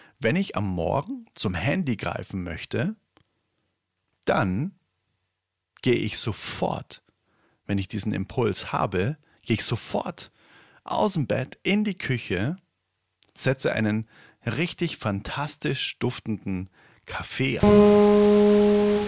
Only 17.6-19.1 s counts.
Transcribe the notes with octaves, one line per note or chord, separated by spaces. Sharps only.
G#3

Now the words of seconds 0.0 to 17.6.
wenn ich am Morgen zum Handy greifen möchte, dann gehe ich sofort, wenn ich diesen Impuls habe, gehe ich sofort aus dem Bett in die Küche, setze einen richtig fantastisch duftenden Kaffee